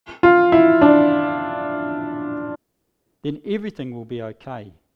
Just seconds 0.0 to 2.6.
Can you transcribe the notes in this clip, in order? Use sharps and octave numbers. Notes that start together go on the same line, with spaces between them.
F4
E4
D4